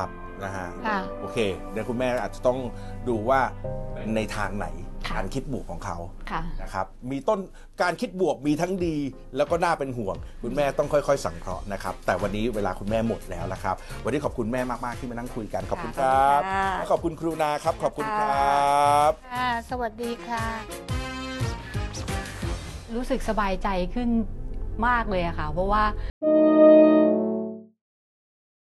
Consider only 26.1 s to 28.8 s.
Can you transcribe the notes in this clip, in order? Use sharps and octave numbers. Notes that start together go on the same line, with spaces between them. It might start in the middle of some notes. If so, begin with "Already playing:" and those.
A2 F#3 A3 D#4 D#5